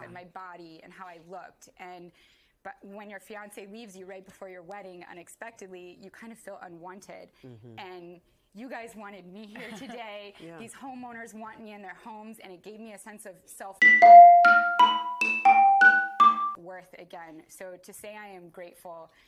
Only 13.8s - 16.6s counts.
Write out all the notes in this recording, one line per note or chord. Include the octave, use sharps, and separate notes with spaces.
B6
F5
F6
B5
E7
G5
F#6
D6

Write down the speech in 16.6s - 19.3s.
worth again. So to say I am grateful